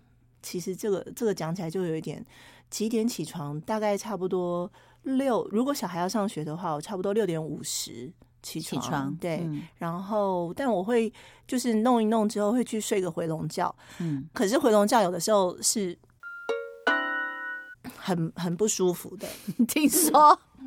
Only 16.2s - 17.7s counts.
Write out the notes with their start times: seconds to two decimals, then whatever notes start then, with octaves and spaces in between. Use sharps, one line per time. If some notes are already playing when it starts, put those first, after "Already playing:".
16.23 F6
16.49 A#4 C#5
16.87 C4 D4 E4 B5 E6 F#6 A#6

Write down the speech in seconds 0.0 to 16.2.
其实这个这个讲起来就有一点几点起床，大概差不多六，如果小孩要上学的话，我差不多六点五十起床，起床对，嗯然后但我会就是弄一弄之后会去睡个回笼觉，嗯，可是回笼觉有的时候是